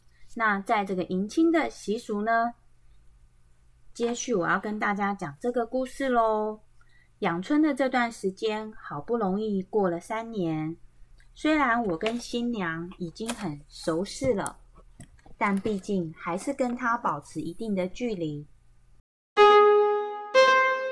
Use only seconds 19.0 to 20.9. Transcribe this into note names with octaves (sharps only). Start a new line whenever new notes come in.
G#4
C5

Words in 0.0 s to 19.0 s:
那在这个迎亲的习俗呢？接续我要跟大家讲这个故事喽。养春的这段时间，好不容易过了三年。虽然我跟新娘已经很熟识了，但毕竟还是跟他保持一定的距离，